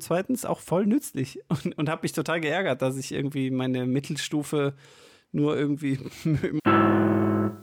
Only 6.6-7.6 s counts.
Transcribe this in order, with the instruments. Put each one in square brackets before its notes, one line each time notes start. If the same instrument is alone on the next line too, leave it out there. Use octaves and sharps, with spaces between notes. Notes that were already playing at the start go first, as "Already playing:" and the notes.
[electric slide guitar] G#2 E4 F#4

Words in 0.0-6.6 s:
zweitens auch voll nützlich. Und, und habe mich total geärgert, dass ich irgendwie meine Mittelstufe nur irgendwie im